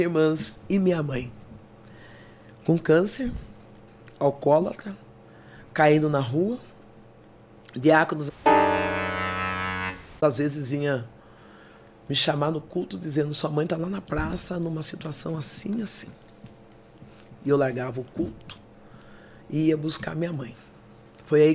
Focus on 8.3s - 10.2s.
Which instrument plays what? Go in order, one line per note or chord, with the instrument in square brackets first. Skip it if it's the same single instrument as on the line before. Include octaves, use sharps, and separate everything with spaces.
[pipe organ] F#2 F#3 [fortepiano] D4 D#4 G4 [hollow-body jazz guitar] A4 G#5 A5